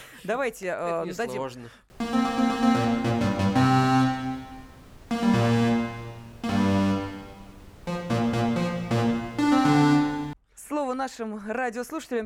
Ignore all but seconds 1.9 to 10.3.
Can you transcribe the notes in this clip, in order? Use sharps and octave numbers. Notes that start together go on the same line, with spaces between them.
A#3
C4
A#3
C4
A#3
C4
A#2 A#3
A#2 A#3
G2 G3
G2 G3
C3 C4
A#3
G3
A#2 A#3
A#3
G2 G3
F3
A#2 A#3
A#2 A#3
F3
A#2 A#3
D4
C4
D3 D4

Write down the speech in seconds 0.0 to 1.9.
давайте э, дадим несложно.